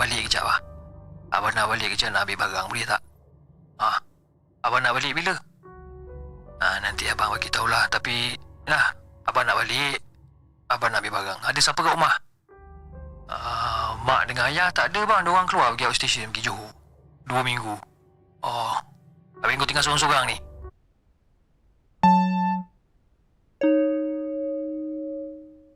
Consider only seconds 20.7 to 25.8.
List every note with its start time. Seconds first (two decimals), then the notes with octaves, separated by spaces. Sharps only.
22.03 F#3 A5
23.61 D#4 C#5